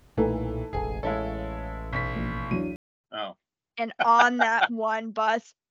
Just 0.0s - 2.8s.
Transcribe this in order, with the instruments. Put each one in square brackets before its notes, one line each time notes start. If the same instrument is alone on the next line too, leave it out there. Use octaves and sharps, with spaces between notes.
[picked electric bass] B1 A#2 [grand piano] E3 [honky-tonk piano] A3 D#4 A4
[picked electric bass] E1 A1 [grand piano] G#4 G#5
[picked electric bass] A1 [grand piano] G#3 E4 A4 [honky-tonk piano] C#5 F5
[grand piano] B1 B6
[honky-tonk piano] A#1
[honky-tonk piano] E2 F#3 D4 [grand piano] D#7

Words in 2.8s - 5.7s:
Oh, and on that one bus